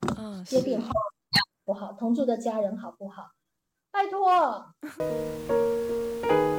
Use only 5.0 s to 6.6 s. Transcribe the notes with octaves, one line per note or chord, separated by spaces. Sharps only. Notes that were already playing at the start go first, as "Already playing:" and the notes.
Already playing: D#3 B4 D#5
A#3
A#3 A#4 C#5
A#3
A#4
D#3 G#4 B4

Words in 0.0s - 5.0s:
嗯，接电话好不好，同住的家人好不好？拜托，